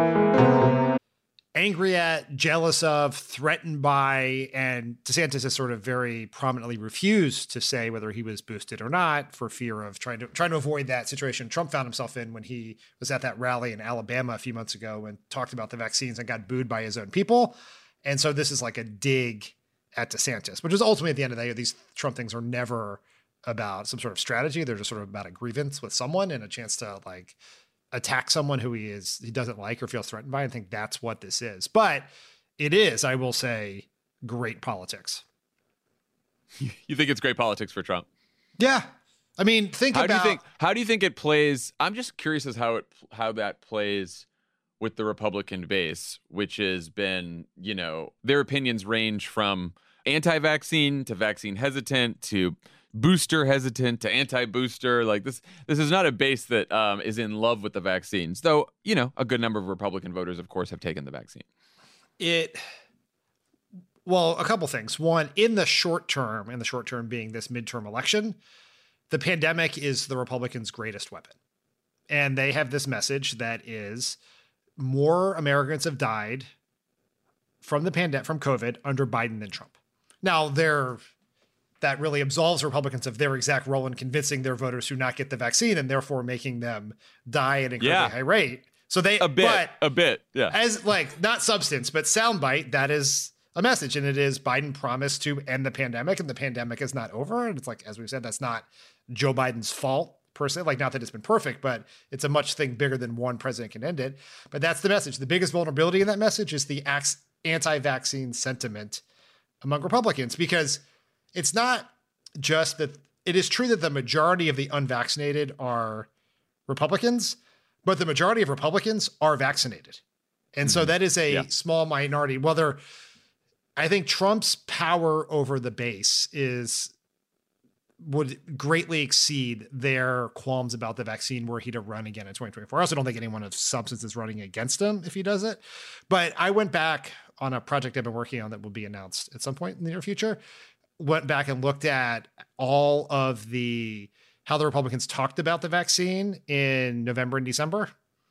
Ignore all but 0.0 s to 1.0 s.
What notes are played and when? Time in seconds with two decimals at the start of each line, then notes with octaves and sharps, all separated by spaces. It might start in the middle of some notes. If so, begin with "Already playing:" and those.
Already playing: E3 A#3
0.15 G#3
0.34 C4
0.38 C3 B3
0.61 C3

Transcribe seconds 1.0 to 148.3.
angry at, jealous of, threatened by, and DeSantis has sort of very prominently refused to say whether he was boosted or not for fear of trying to trying to avoid that situation Trump found himself in when he was at that rally in Alabama a few months ago and talked about the vaccines and got booed by his own people. And so this is like a dig at DeSantis, which is ultimately at the end of the day, these Trump things are never about some sort of strategy. They're just sort of about a grievance with someone and a chance to like attack someone who he is he doesn't like or feels threatened by. I think that's what this is. But it is, I will say, great politics. You think it's great politics for Trump? Yeah. I mean, think how about do you think how do you think it plays? I'm just curious as how it how that plays with the Republican base, which has been, you know, their opinions range from anti-vaccine to vaccine hesitant to booster hesitant to anti-booster. Like this, this is not a base that um, is in love with the vaccines. Though you know, a good number of Republican voters, of course, have taken the vaccine. It. Well, a couple things. One, in the short term, in the short term being this midterm election, the pandemic is the Republicans' greatest weapon. And they have this message that is more Americans have died from the pandemic from COVID under Biden than Trump. Now, they're that really absolves Republicans of their exact role in convincing their voters to not get the vaccine and therefore making them die at an incredibly yeah. high rate. So they a bit, but a bit, yeah. As like not substance, but soundbite. That is a message, and it is Biden promised to end the pandemic, and the pandemic is not over. And it's like as we said, that's not Joe Biden's fault per se. Like not that it's been perfect, but it's a much thing bigger than one president can end it. But that's the message. The biggest vulnerability in that message is the anti-vaccine sentiment among Republicans because it's not just that it is true that the majority of the unvaccinated are Republicans, but the majority of Republicans are vaccinated. And mm-hmm. so that is a yeah. small minority. Whether I think Trump's power over the base is would greatly exceed their qualms about the vaccine were he to run again in 2024. I also don't think anyone of substance is running against him if he does it. But I went back on a project I've been working on that will be announced at some point in the near future. Went back and looked at all of the how the Republicans talked about the vaccine in November and December.